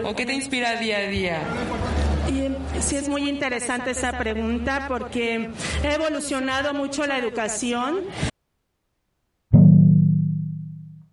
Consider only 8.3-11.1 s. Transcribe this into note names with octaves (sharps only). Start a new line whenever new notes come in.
A2 D#3 F#3 A#3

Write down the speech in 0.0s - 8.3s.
¿O qué te inspira día a día? Sí es muy interesante esa pregunta porque ha evolucionado mucho la educación.